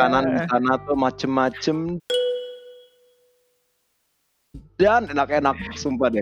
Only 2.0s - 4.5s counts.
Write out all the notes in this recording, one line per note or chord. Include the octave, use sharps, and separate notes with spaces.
B4 F#7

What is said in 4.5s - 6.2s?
dan enak-enak sumpah deh.